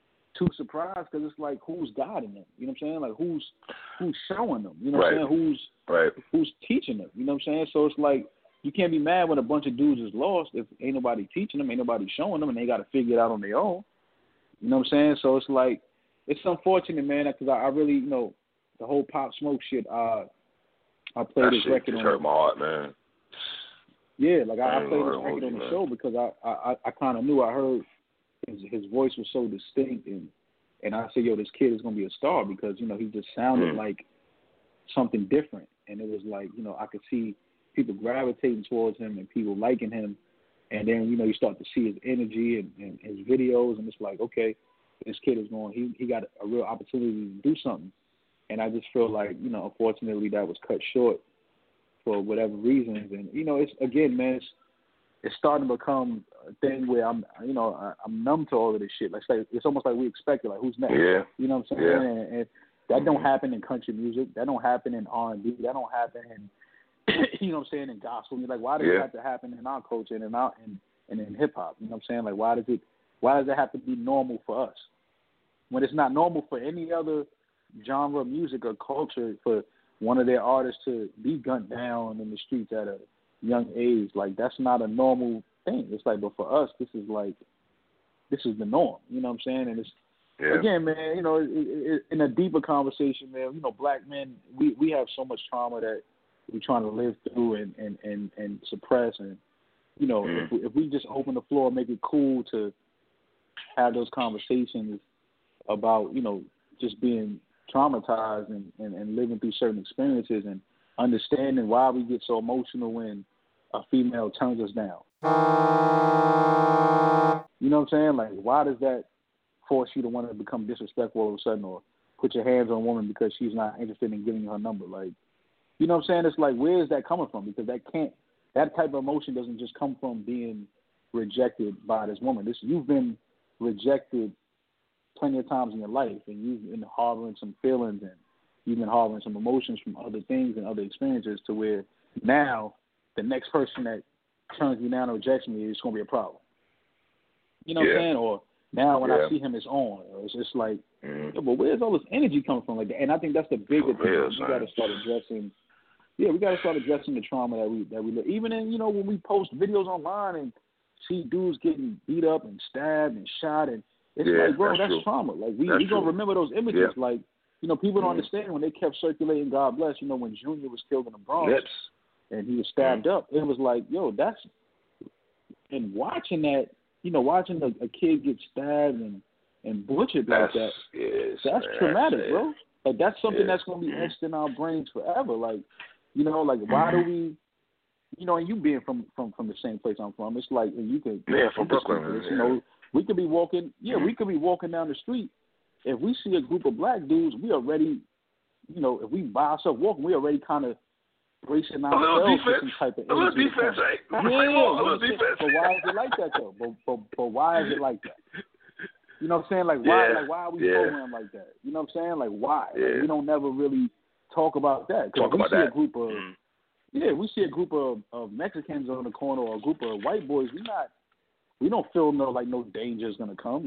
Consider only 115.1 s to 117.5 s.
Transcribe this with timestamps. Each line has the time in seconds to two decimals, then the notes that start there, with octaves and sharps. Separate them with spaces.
115.24 D#3 E3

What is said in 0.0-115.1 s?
too surprised because it's like who's guiding them? You know what I'm saying? Like who's who's showing them? You know what I'm saying? Who's Right. who's teaching them. You know what I'm saying? So it's like you can't be mad when a bunch of dudes is lost if ain't nobody teaching them, ain't nobody showing them, and they got to figure it out on their own. You know what I'm saying? So it's like it's unfortunate, man, because I, I really, you know, the whole pop smoke shit. Uh, I played That this shit record just on. hurt my heart, man. Yeah, like I, I played this record on the man. show because I I I kind of knew I heard his his voice was so distinct and and I said, yo, this kid is gonna be a star because you know he just sounded Mm. like something different, and it was like you know I could see people gravitating towards him and people liking him, and then you know you start to see his energy and, and his videos, and it's like okay, this kid is going he he got a real opportunity to do something, and I just feel like you know unfortunately that was cut short for whatever reasons, and you know it's again man it's it's starting to become thing where I'm, you know, I, I'm numb to all of this shit. Like, it's like it's almost like we expect it. Like, who's next? Yeah. You know what I'm saying? Yeah. And, and that don't Mhm. happen in country music. That don't happen in R and B. That don't happen in, you know what I'm saying, in gospel. You're like, why does it have to happen in our culture and in our and, and in hip hop? You know what I'm saying? Like, why does it, why does it have to be normal for us when it's not normal for any other genre of music or culture for one of their artists to be gunned down in the streets at a young age. Like that's not a normal thing. It's like, but for us, this is like, this is the norm. You know what I'm saying? And it's Yeah. again, man. You know, it, it, in a deeper conversation, man. You know, black men, we we have so much trauma that we're trying to live through and and and, and suppress. And you know, Mm. if we, if we just open the floor, make it cool to have those conversations about you know just being traumatized and, and, and living through certain experiences and understanding why we get so emotional when a female turns us down.